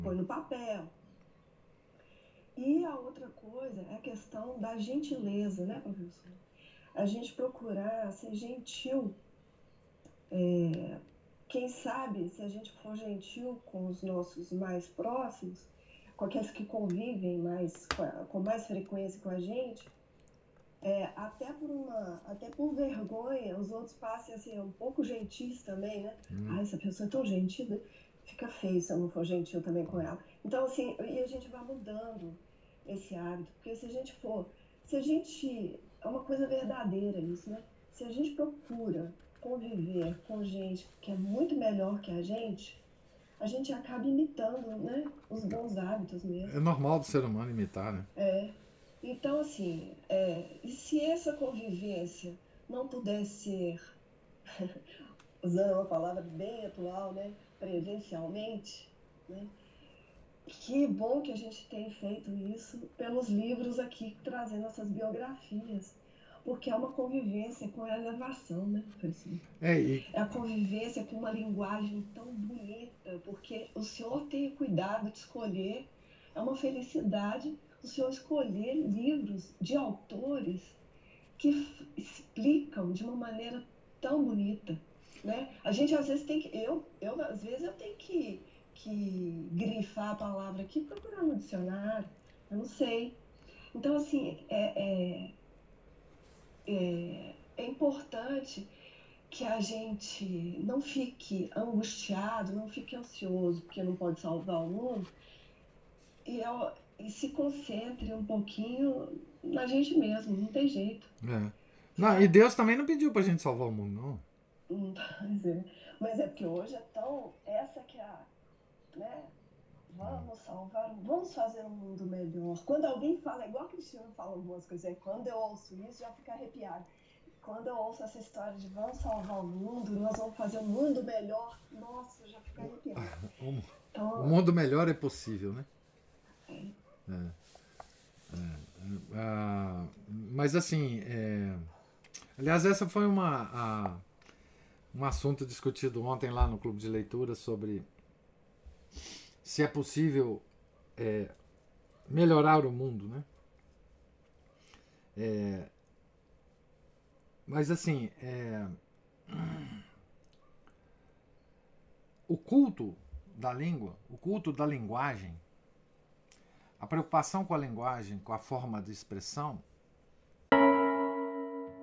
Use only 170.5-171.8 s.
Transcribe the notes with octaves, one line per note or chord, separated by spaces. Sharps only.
C#4 A#4 E5 B5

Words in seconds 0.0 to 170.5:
Põe no papel. E a outra coisa é a questão da gentileza, né, professor? A gente procurar ser gentil. É, quem sabe, se a gente for gentil com os nossos mais próximos, com aqueles que convivem mais, com mais frequência com a gente, é, até por uma, até por vergonha, os outros passem a ser um pouco gentis também, né? Hum. Ah, essa pessoa é tão gentil, né? fica feio se eu não for gentil também com ela. Então, assim, e a gente vai mudando esse hábito, porque se a gente for, se a gente, é uma coisa verdadeira isso, né? Se a gente procura conviver com gente que é muito melhor que a gente, a gente acaba imitando, né? Os bons hábitos mesmo. É normal do ser humano imitar, né? É. Então, assim, é, e se essa convivência não puder ser, usando uma palavra bem atual, né? Presencialmente, né? Que bom que a gente tem feito isso pelos livros aqui, trazendo essas biografias. Porque é uma convivência com a elevação, né, professor? É, e... é a convivência com uma linguagem tão bonita, porque o senhor tem cuidado de escolher, é uma felicidade o senhor escolher livros de autores que explicam de uma maneira tão bonita, né? A gente às vezes tem que, eu, eu às vezes eu tenho que que grifar a palavra aqui, procurar no dicionário, eu não sei. Então, assim, é, é, é, é importante que a gente não fique angustiado, não fique ansioso, porque não pode salvar o mundo, e, eu, e se concentre um pouquinho na gente mesmo, não tem jeito. É. Não, e Deus também não pediu pra gente salvar o mundo, não. Mas é, mas é porque hoje é tão. Essa que é a, né? Vamos salvar, vamos fazer um mundo melhor. Quando alguém fala, igual a Cristina fala algumas coisas, é, quando eu ouço isso, já fica arrepiado. Quando eu ouço essa história de vamos salvar o mundo, nós vamos fazer um mundo melhor, nossa, já fica arrepiado. Então, o mundo melhor é possível, né? É. é. É, é, mas assim, é, aliás, essa foi uma, a, um assunto discutido ontem lá no clube de leitura sobre se é possível é, melhorar o mundo, né? É, mas assim, é, o culto da língua, o culto da linguagem, a preocupação com a linguagem, com a forma de expressão,